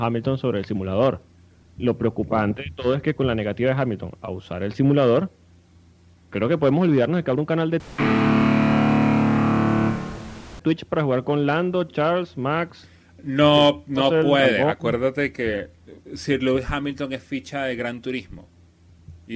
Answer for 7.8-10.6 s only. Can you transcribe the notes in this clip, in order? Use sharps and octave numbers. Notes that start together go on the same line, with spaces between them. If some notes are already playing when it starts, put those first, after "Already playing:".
A2 D3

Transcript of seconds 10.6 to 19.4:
Twitch para jugar con Lando, Charles, Max. No, no puede. Acuérdate que Sir Lewis Hamilton es ficha de Gran Turismo y